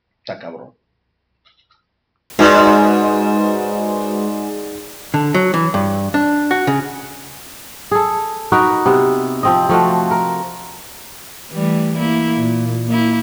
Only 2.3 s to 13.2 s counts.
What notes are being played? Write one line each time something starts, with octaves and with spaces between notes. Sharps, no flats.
G#2 G#3 D#4 F#4 B4 D5
D3
F#3
E3
G2
D4
F#4
C#3
G#4 A4
D#4 F#4 A#4 B4
C3 B3
F3 C4 D#5
F3 A3 F4 F#4
A#4
E3 G3 A3
A#3 E4
A#2
A#3 E4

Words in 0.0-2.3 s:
Está cabrón.